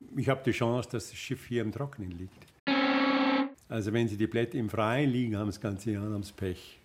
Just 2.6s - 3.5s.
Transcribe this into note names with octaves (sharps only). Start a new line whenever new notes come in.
C4 C#4